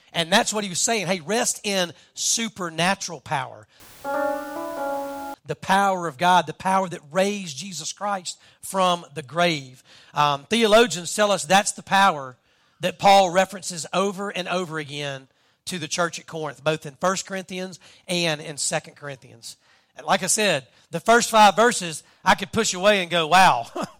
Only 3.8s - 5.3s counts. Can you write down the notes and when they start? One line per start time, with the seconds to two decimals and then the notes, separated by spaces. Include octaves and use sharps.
4.04 C#4
4.14 D4
4.56 E4
4.77 C#4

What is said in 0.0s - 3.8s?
And that's what he was saying. Hey, rest in supernatural power.